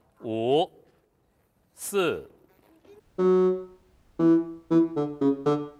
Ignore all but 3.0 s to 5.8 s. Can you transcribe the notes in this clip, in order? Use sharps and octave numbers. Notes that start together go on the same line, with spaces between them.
F#3
E3
E3
D3
C#3
D3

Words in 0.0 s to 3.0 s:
五、四、